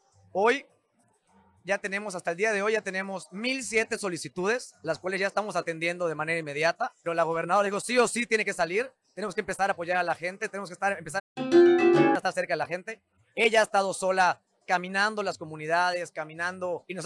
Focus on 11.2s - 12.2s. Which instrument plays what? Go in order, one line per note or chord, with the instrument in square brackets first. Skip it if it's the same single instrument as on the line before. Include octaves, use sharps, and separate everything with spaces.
[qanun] C4
F4 G5
F#5
F4 G4 E5
E3 C#4 D4 A4